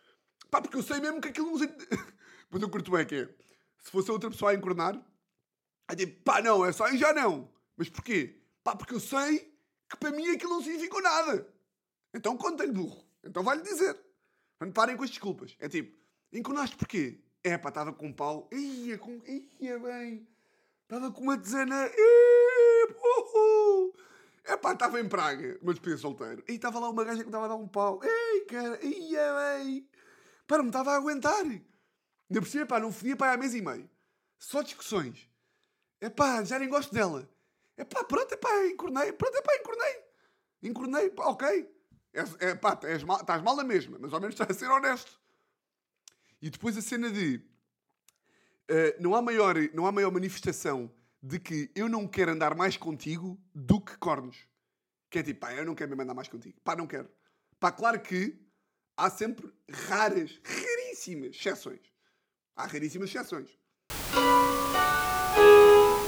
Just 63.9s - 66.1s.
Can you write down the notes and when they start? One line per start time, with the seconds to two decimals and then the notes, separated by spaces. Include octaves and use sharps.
64.13 C#4 G#4 B4 D5
64.74 F#4 A4 D5 F#5
65.34 B3 E4 G#4 A4 D5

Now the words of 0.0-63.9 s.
Pá, porque eu sei mesmo que aquilo não sei. Mas eu curto bem que é. Se fosse outra pessoa a encornar, aí tipo, pá, não, é só e já não. Mas porquê? Pá, porque eu sei que para mim aquilo não significou nada. Então conta-lhe, burro. Então vai-lhe dizer. Não parem com as desculpas. É tipo, enconaste porquê? É pá, estava com um pau. Ia, com... Ia bem. Estava com uma dezena. É pá, estava em Praga, mas despedida solteiro. E estava lá uma gaja que estava a dar um pau. Ei, cara, ia bem. Pá, não me estava a aguentar. Ainda por cima, pá, não fodia para há mês e meio. Só discussões. É pá, já nem gosto dela. É pá, pronto, é pá, encornei. Pronto, é pá, encornei. Encornei, pá, ok. É, é pá, estás mal, estás mal na mesma, mas ao menos estás a ser honesto. E depois a cena de. Uh, não, há maior, não há maior manifestação de que eu não quero andar mais contigo do que cornos. Que é tipo, pá, eu não quero me andar mais contigo. Pá, não quero. Pá, claro que há sempre raras, raríssimas exceções. Há raríssimas exceções.